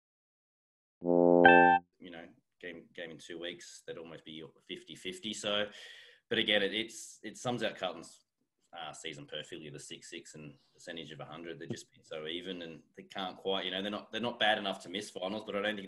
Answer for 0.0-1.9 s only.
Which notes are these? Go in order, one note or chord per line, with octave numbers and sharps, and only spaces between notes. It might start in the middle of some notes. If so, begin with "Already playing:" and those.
F2
G5 A5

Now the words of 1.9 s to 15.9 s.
you know, game game in two weeks that'd almost be 50-50. So, but again, it, it's it sums out Carlton's uh, season perfectly. The six six and percentage of hundred, they've just been so even, and they can't quite. You know, they're not they're not bad enough to miss finals, but I don't think